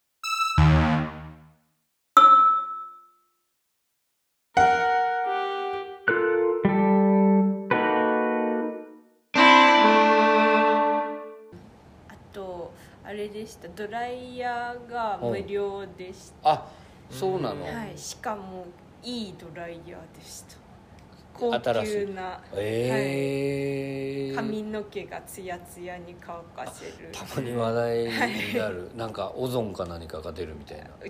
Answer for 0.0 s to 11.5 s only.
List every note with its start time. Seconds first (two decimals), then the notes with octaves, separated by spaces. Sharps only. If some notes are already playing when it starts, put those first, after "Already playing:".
0.23 E6
0.58 D#2
2.17 E6
4.57 A#4 F#5
5.26 G4
6.08 F4 A4 A#4 F#6
6.65 G3 A4
7.71 A#3 D#4 F#4 A4 B4
9.36 C4 D4 E4
9.81 A3